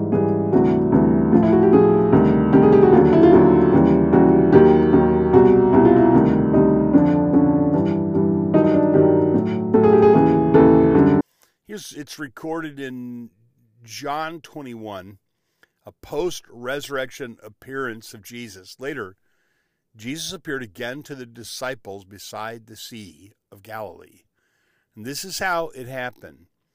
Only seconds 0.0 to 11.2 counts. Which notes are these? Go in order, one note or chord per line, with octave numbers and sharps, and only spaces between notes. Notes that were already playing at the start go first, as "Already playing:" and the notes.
Already playing: G#2 E3 G3
G#2 E3 G3 G#4
D2 C3 E3 G3 F#4
D2 C3 E3 G3
A2 F3 F4
E4
F#4
G4
A2 F3 G#4
D2 C3 D#3 G3
D2 C3 D#3 G3 G4
G#4
G4
F#4
D#2 D3 F#3 F4
E4
F4
D#2 D3 F#3 F4
D#2 C#3 E3 G3
D#2 C#3 E3 G3 F#4
D#2 D#3 F#3 G4
D#2 D#3 F#3
C2 B2 G3 F#4
C2 B2 G3 E4
F4
E4
D2 C3 D#3 G3
D2 C3 D#3 G3 D#4
F2 D3 F3 D4
F2 D3 F3 C#4
G2 E3 G3
G2 E3 G3
G2 D#3 F#3 D#4
D#4
D4
G2 D#3 F#3 G4
A2 F#3
A2 F#3 A4
G#4
G4
G#4
D#2 C#3 E3 G#4
D#2 C#3 E3 A4
F#2 D3 G3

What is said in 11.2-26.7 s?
Here's it's recorded in John 21, a post-resurrection appearance of Jesus. Later, Jesus appeared again to the disciples beside the Sea of Galilee. And this is how it happened.